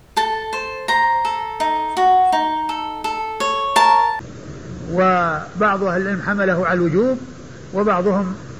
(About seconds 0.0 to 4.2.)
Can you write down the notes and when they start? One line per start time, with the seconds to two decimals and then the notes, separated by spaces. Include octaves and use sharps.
0.17 A4 A5
0.53 C5
0.88 C5 A#5
1.25 A4
1.60 D#4
1.97 F#4
2.32 D#4
2.69 A4
3.04 A4
3.40 C#5
3.76 A#4 A5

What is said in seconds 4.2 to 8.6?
وبعض أهل العلم حمله على الوجوب وبعضهم